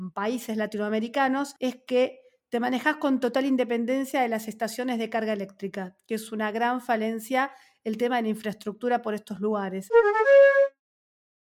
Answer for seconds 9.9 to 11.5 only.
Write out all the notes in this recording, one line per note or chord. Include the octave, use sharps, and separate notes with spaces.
A#4
G#4
A4
C#5